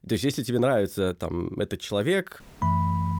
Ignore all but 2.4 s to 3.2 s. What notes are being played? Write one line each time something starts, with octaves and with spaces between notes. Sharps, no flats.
F#2 E3 A3 B5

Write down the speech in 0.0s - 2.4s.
То есть, если тебе нравится там этот человек,